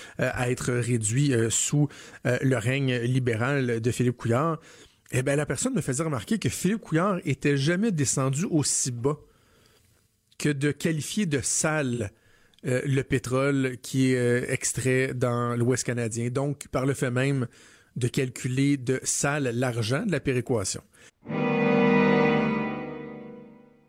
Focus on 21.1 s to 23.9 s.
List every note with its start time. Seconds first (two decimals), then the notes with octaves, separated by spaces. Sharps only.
21.27 D2 D#3 G3 B3 B4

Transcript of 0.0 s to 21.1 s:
à être réduits sous le règne libéral de Philippe Couillard. Eh bien, la personne me faisait remarquer que Philippe Couillard était jamais descendu aussi bas que de qualifier de sale euh, le pétrole qui est euh, extrait dans l'Ouest canadien. Donc, par le fait même de calculer de sale l'argent de la péréquation.